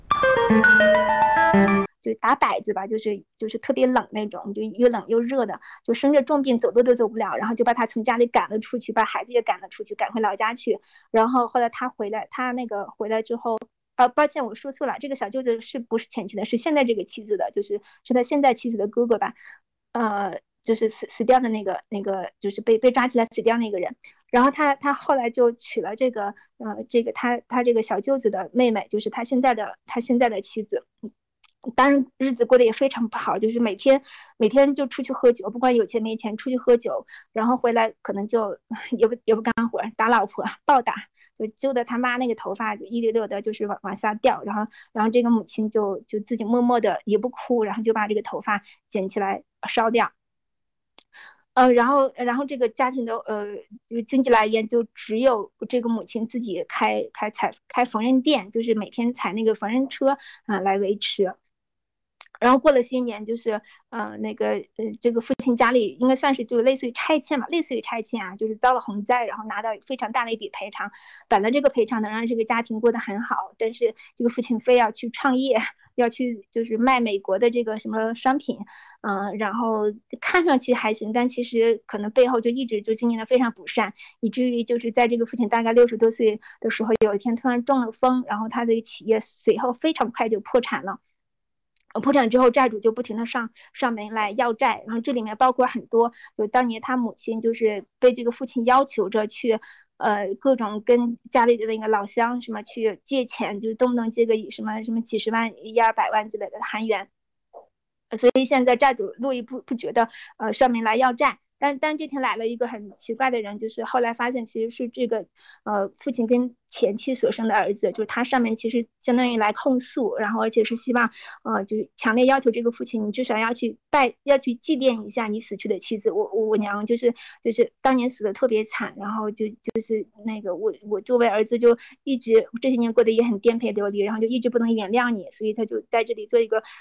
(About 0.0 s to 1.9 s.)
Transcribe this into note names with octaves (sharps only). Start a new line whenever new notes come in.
D6
C5
A#4
A3
F#6
D#5
B5
A5
A5
E4
G3
D6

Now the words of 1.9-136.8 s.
就打摆子吧，就是就是特别冷那种，就又冷又热的，就生着重病，走都都走不了，然后就把他从家里赶了出去，把孩子也赶了出去，赶回老家去。然后后来他回来，他那个回来之后，呃，抱歉，我说错了，这个小舅子是不是前妻的？是现在这个妻子的，就是是他现在妻子的哥哥吧？呃，就是死死掉的那个那个，就是被被抓起来死掉那个人。然后他他后来就娶了这个呃这个他他这个小舅子的妹妹，就是他现在的他现在的妻子。当然日子过得也非常不好，就是每天每天就出去喝酒，不管有钱没钱出去喝酒，然后回来可能就也不也不干活，打老婆暴打，就揪得他妈那个头发就一溜溜的，就是往往下掉，然后然后这个母亲就就自己默默的也不哭，然后就把这个头发捡起来烧掉，呃，然后然后这个家庭的呃就经济来源就只有这个母亲自己开开采开缝纫店，就是每天踩那个缝纫车啊来维持。然后过了些年，就是，嗯，那个，呃，这个父亲家里应该算是就类似于拆迁嘛，类似于拆迁啊，就是遭了洪灾，然后拿到非常大的一笔赔偿。本来这个赔偿能让这个家庭过得很好，但是这个父亲非要去创业，要去就是卖美国的这个什么商品，嗯，然后看上去还行，但其实可能背后就一直就经营的非常不善，以至于就是在这个父亲大概六十多岁的时候，有一天突然中了风，然后他的企业随后非常快就破产了。破产之后，债主就不停的上上门来要债，然后这里面包括很多，有当年他母亲就是被这个父亲要求着去，呃，各种跟家里的那个老乡什么去借钱，就是动不动借个什么什么几十万、一二百万之类的韩元，所以现在债主络绎不不绝的呃上门来要债。但但这天来了一个很奇怪的人，就是后来发现其实是这个，呃，父亲跟前妻所生的儿子，就是他上面其实相当于来控诉，然后而且是希望，呃，就是强烈要求这个父亲，你至少要去拜，要去祭奠一下你死去的妻子。我我娘就是就是当年死的特别惨，然后就就是那个我我作为儿子就一直这些年过得也很颠沛流离，然后就一直不能原谅你，所以他就在这里做一个